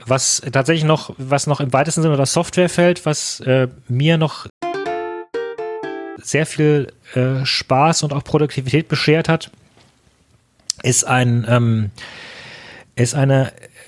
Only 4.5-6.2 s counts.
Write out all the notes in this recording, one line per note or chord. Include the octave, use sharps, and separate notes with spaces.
F4
G4
F4 A4
G4 A#4
F4 A4
E4 G4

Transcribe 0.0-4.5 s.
Was tatsächlich noch, was noch im weitesten Sinne das Software fällt, was äh, mir noch